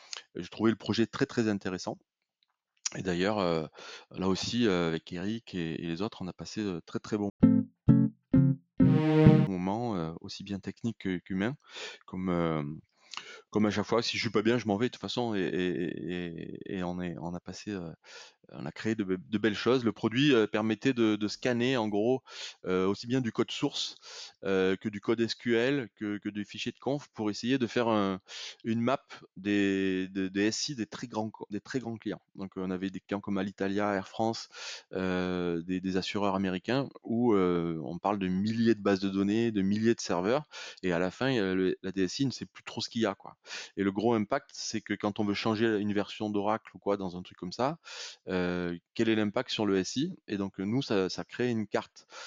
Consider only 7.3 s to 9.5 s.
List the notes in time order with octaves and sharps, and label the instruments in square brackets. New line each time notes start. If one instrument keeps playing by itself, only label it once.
[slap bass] A2 F3 A3 C4
C3 F3 A3 C#4
C#3 F3 C4
[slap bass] C3 F#3 C4 [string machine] D#3
[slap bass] C#3 F#3 A3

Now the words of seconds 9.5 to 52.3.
moments, euh, aussi bien techniques qu'humains, comme comme à chaque fois, si je suis pas bien, je m'en vais de toute façon, et, et, et on est, on a passé on a créé de, belles choses. Le produit euh, permettait de, scanner en gros euh, aussi bien du code source euh, que du code SQL, que, que du fichier de conf pour essayer de faire une map des, des, SI des très grands des très grands clients. Donc on avait des clients comme Alitalia, Air France, des, assureurs américains où on parle de milliers de bases de données, de milliers de serveurs, et à la fin la DSI ne sait plus trop ce qu'il y a quoi. Et le gros impact, c'est que quand on veut changer une version d'Oracle ou quoi dans un truc comme ça, euh, quel est l'impact sur le SI Et donc nous, ça, crée une carte